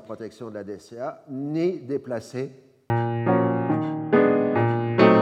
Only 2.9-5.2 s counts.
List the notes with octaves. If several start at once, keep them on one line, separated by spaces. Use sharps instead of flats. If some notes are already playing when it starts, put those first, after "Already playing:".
Already playing: A#2
F3 A#3 C#4 F#4
D#3
G#3 B3 D4
A#2
F#3 A3 C4 D#4